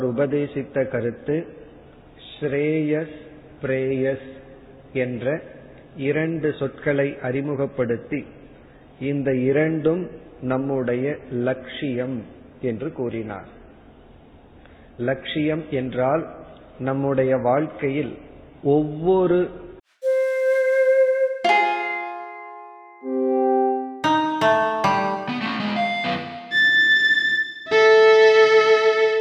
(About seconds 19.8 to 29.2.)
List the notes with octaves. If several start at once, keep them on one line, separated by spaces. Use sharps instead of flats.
C5
F4 G#4
C4 G4
D#4
A3
G3
B3
A3 C#4
E2 G#3
F5
F#2 B3
A6
A4 E5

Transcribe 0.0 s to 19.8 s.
உபதேசித்த கருத்து ஸ்ரேயஸ் பிரேயஸ் என்ற இரண்டு சொற்களை அறிமுகப்படுத்தி இந்த இரண்டும் நம்முடைய லட்சியம் என்று கூறினார். லட்சியம் என்றால் நம்முடைய வாழ்க்கையில் ஒவ்வொரு